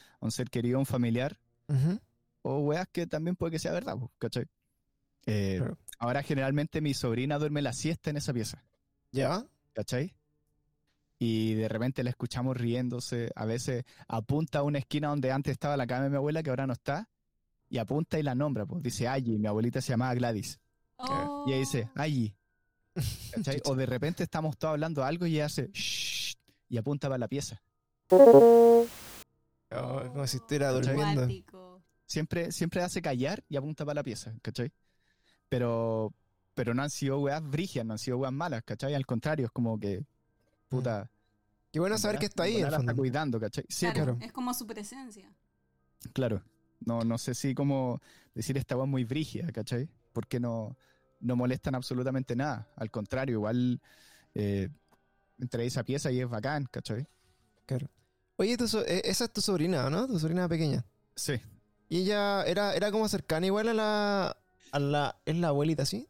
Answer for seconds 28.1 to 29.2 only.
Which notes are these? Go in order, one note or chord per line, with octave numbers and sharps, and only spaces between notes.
F#3
C#4
A#3
C#3
A#3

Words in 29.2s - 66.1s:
Oh, como si estuviera durmiendo. Siempre, siempre hace callar y apunta para la pieza, ¿cachai? Pero, pero no han sido weas brigias, no han sido weas malas, ¿cachai? Al contrario, es como que, puta... Qué bueno saber que está ahí, la está cuidando, ¿cachai? Sí, claro, claro. Es como su presencia. Claro. No, no sé si cómo decir esta weá muy brígida, ¿cachai? Porque no, no molestan absolutamente nada. Al contrario, igual eh, entre esa pieza y es bacán, ¿cachai? Claro. Oye, tu so- eh, esa es tu sobrina, ¿no? Tu sobrina pequeña. Sí. Y ella era, era como cercana igual a la... A la ¿Es la abuelita, sí?